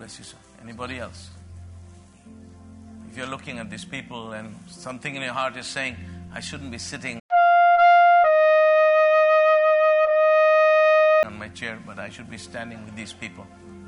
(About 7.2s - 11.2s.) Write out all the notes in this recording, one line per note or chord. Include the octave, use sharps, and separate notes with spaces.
F5
F5
D#5
D#5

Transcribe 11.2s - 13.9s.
on my chair, but I should be standing with these people,